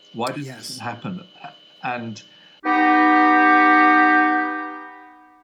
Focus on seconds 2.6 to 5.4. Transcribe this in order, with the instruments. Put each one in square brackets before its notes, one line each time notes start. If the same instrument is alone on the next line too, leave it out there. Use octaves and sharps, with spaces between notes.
[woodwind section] B3 D#4 G4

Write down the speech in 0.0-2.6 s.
Why does yes. this happen? And